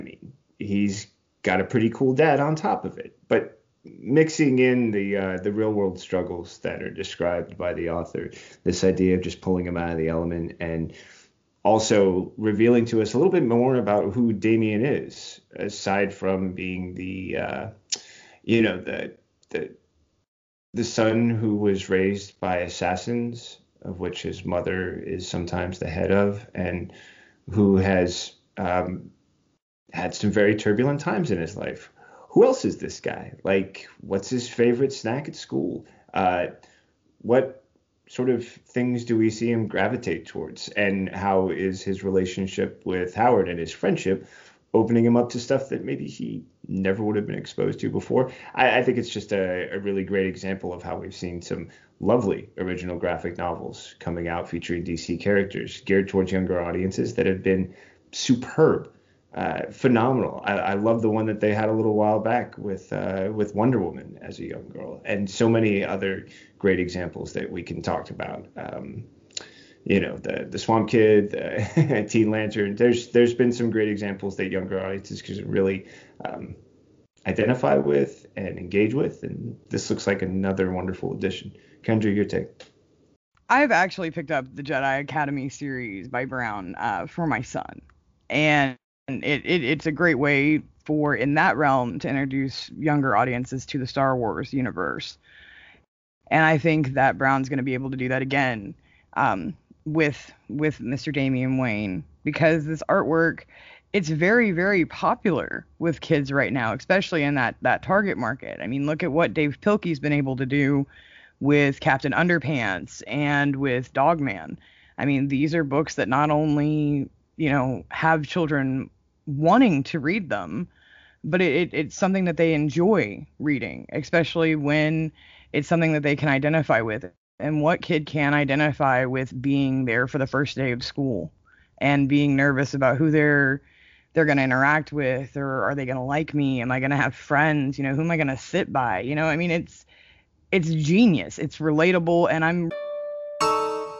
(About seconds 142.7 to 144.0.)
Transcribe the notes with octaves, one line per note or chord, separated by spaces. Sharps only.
D5
D#4 A4 C#6 E6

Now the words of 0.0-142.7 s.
mean he's got a pretty cool dad on top of it. But mixing in the uh, the real world struggles that are described by the author, this idea of just pulling him out of the element and also revealing to us a little bit more about who Damian is, aside from being the uh, you know the the the son who was raised by assassins, of which his mother is sometimes the head of, and who has um, had some very turbulent times in his life who else is this guy? Like, what's his favorite snack at school? Uh, what sort of things do we see him gravitate towards? And how is his relationship with Howard and his friendship opening him up to stuff that maybe he never would have been exposed to before? I, I think it's just a, a really great example of how we've seen some lovely original graphic novels coming out featuring DC characters geared towards younger audiences that have been superb uh, phenomenal. I, I, love the one that they had a little while back with uh, with Wonder Woman as a young girl, and so many other great examples that we can talk about. Um, you know, the the Swamp Kid, Teen Lantern. There's there's been some great examples that younger audiences can really um, identify with and engage with, and this looks like another wonderful addition. Kendra, your take. I've actually picked up the Jedi Academy series by Brown uh, for my son, and and it, it, it's a great way for in that realm to introduce younger audiences to the Star Wars universe. And I think that Brown's going to be able to do that again um, with with Mr. Damian Wayne because this artwork it's very very popular with kids right now, especially in that that target market. I mean, look at what Dav Pilkey's been able to do with Captain Underpants and with Dogman. I mean, these are books that not only, you know, have children wanting to read them, but it, it, it's something that they enjoy reading, especially when it's something that they can identify with. And what kid can identify with being there for the first day of school and being nervous about who they're they're going to interact with or are they going to like me? Am i going to have friends? You know who am i going to sit by? You know i mean it's it's genius. It's relatable. And i'm